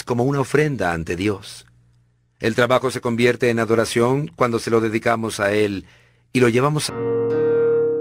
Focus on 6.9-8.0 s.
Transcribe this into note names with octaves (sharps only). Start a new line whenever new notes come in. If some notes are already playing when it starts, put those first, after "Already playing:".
Already playing: F#2 A#2 C#3
D#3